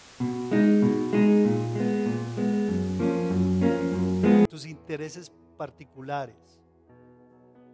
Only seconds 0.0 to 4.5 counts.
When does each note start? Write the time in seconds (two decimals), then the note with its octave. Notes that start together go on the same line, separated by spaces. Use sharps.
0.20 B2
0.51 G#3 D#4
0.82 B2
1.13 G#3 D#4
1.45 A#2
1.75 G#3 B3
2.06 A#2
2.37 G#3 B3
2.68 F#2
2.99 F3 A#3 C#4
3.30 F#2
3.61 F3 A#3 C#4
3.92 F#2
4.23 F3 G#3 B3